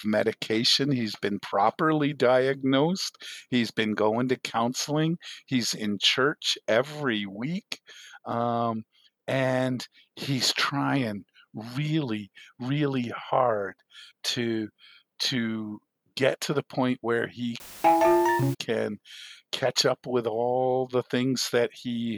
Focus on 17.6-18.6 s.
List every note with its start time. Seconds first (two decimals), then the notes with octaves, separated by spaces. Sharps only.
17.84 E4 E5 G5 G#5
18.01 F4 E5 A5
18.26 A#5 A6
18.39 C3 C#4